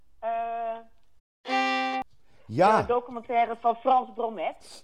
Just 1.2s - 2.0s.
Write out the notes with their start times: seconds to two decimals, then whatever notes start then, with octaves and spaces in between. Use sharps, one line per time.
1.45 C4 G4